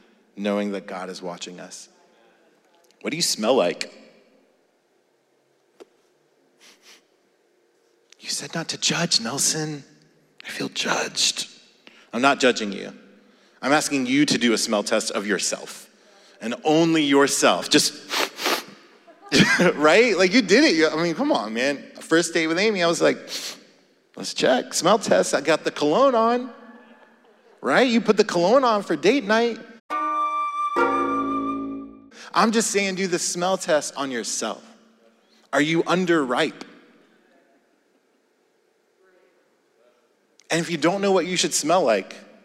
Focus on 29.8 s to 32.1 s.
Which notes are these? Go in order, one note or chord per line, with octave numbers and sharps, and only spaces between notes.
D#4 F#4 D6
A1 C3 F4 A#4 B4 C#5